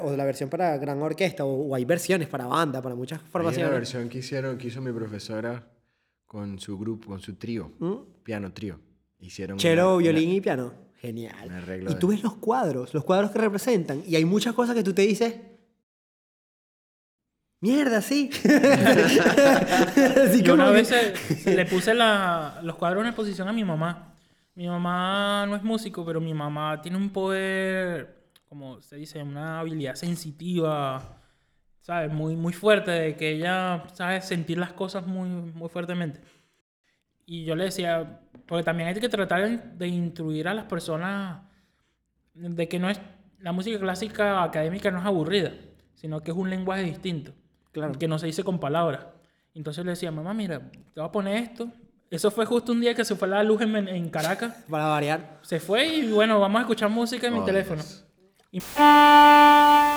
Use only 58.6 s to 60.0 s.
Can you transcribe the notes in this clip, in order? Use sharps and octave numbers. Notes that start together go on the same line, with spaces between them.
D4